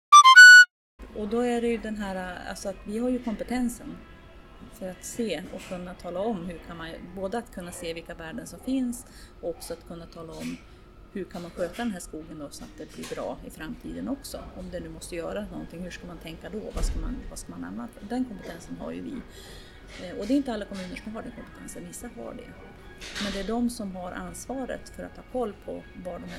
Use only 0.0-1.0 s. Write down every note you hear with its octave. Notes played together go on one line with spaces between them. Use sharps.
D6
C6
F#6